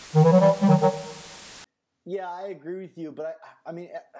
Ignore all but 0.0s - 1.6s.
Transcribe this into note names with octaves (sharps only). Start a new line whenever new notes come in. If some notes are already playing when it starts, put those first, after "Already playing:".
D#3
E3
F#3
E3 G3
G3
D#3 F#3
D#3 F#3